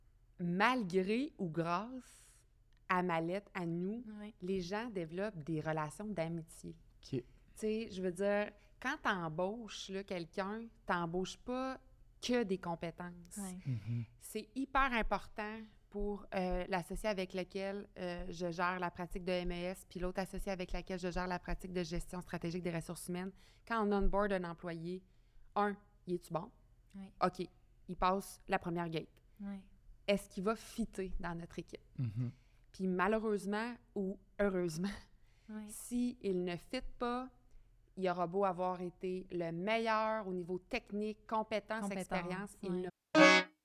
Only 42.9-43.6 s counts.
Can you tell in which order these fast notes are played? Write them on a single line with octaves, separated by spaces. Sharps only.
D#4 F#3 C#4